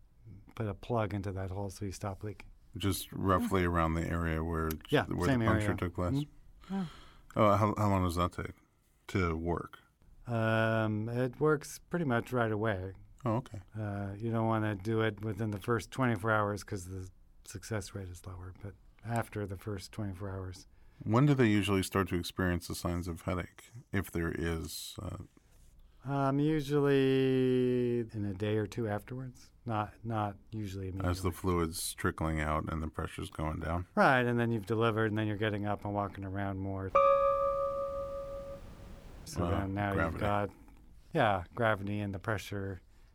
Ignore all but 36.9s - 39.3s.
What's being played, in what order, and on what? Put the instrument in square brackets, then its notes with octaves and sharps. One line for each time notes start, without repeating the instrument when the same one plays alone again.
[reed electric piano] C#5 D6 D#6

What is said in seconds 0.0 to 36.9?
put a plug into that hole so you stop leaking. Just roughly around the area where Yeah, where the puncture area. took place. Oh. Oh, how, how long does that take to work? Um, it works pretty much right away. Oh, okay. Uh, you don't want to do it within the first 24 hours because the success rate is lower, but after the first 24 hours. When do they usually start to experience the signs of headache, if there is? Uh, Um, usually in a day or two afterwards, not not usually immediately. as the fluid's trickling out and the pressure's going down. right, and then you've delivered, and then you're getting up and walking around more.